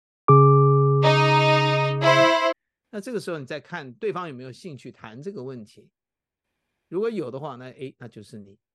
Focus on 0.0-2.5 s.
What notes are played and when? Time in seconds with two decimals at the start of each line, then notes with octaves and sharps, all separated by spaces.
0.28 C#3 G#4 D6
1.03 D#4
2.01 E4 C5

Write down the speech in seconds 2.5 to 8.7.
那这个时候你再看对方有没有兴趣谈这个问题。如果有的话，那诶，那就是你